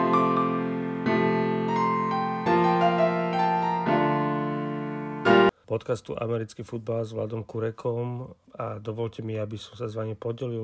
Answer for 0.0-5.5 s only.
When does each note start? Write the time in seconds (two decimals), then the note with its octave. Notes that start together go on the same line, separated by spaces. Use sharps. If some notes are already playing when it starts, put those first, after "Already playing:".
Already playing: C3 F3 A3 C4 F4 C6
0.13 D6
0.37 D6
1.06 C3 F3 A3
1.68 A#5
1.76 C6
2.11 G5
2.46 F3 A#3 F4 A5
2.64 G5
2.81 F5
2.98 E5
3.33 G5
3.39 A5
3.62 A#5
3.85 D3 A3 D4 F4
5.25 A#2 G3 A#3 F4 F6